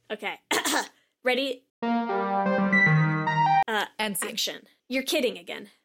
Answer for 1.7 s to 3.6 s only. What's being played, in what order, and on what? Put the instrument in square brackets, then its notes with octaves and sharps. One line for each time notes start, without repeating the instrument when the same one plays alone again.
[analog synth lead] A#3
G3
C5
G3
B6
D#3
A#5
G5